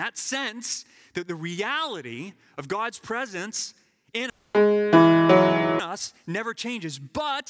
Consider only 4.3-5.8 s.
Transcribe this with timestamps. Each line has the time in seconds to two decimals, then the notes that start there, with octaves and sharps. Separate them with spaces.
4.55 G#3
4.93 E3
5.29 F#3